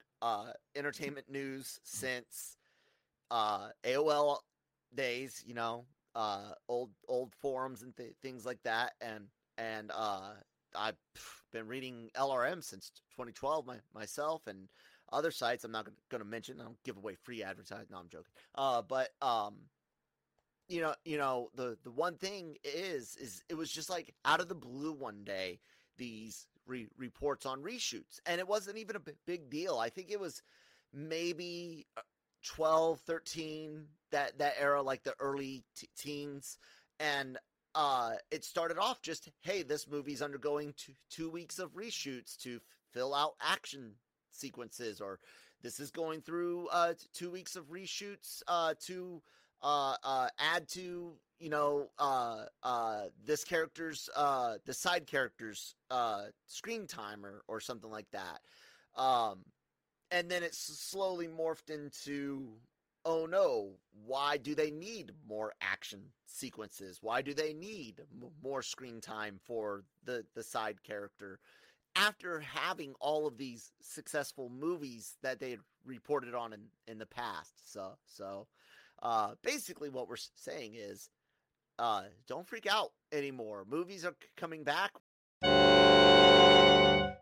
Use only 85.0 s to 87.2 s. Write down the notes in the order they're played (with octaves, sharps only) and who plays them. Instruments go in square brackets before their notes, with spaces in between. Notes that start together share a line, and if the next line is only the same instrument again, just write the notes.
[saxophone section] D2 G2 C5 C#5 F#5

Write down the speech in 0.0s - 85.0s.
uh, entertainment news since uh, AOL days. You know, uh, old old forums and th- things like that, and and uh, I've been reading LRM since 2012 my, myself, and other sites I'm not going to mention. I don't give away free advertising. No, I'm joking. Uh, but um, you know, you know, the the one thing is, is it was just like out of the blue one day. These re- reports on reshoots. And it wasn't even a big deal. I think it was maybe uh, 12, 13, that, that era, like the early t- teens. And uh, it started off just, hey, this movie's undergoing two, two weeks of reshoots to f- fill out action sequences, or this is going through uh, two weeks of reshoots uh, to uh, uh, add to you know, uh, uh, this character's, uh, the side character's, uh, screen time or, or something like that. Um, and then it's slowly morphed into, oh no, why do they need more action sequences? Why do they need m- more screen time for the, the side character? After having all of these successful movies that they reported on in, in the past. So, so, uh, basically what we're saying is, uh, don't freak out anymore. Movies are coming back.